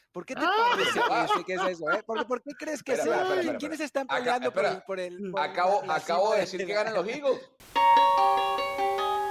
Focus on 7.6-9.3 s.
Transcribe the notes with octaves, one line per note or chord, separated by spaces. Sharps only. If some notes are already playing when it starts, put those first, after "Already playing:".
C#5 A#5
C#5
G4
C#5
C#5
G4
D#5 G#5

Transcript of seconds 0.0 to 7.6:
¿Por qué te ¡Ah! parece eso? ¿Qué es eso? Eh? ¿Por, qué crees que sea? ¿Quiénes están peleando por, el, acabo, acabo de decir que ganan los Eagles.